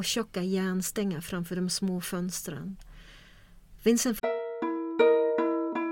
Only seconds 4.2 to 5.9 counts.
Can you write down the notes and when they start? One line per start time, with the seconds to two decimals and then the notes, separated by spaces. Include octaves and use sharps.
4.23 A#4 E5
4.62 E4
4.99 A#4 D#5
5.38 E4
5.75 E4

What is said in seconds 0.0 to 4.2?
tjocka järnstänger framför de små fönstren. Vincent